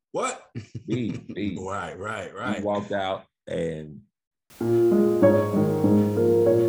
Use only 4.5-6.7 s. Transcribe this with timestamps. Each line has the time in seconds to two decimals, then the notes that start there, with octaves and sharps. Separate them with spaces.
4.61 A#2
4.91 G#3
5.22 G#2 C#5
5.53 D#3 G#3
5.84 G#2
6.15 F3 A#3
6.46 A#2 C#5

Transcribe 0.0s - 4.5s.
What? Me. right, right, right. He walked out and